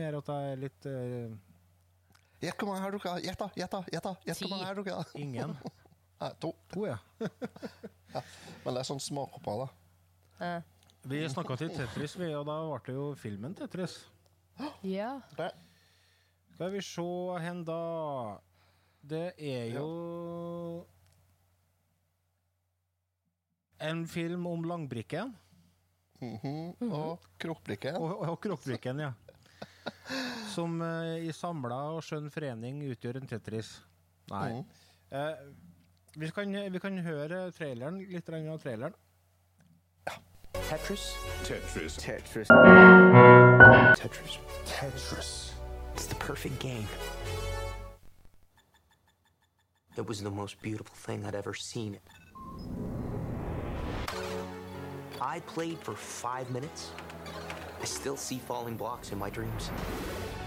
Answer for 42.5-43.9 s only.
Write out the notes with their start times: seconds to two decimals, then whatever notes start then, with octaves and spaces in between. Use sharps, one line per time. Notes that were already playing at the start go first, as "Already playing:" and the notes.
Already playing: F6
42.64 F#3 A#3
43.12 B2
43.60 F#6